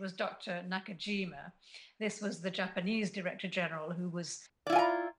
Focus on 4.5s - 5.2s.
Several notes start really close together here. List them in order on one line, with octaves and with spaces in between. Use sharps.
D5 E4 F4 G#5 A#5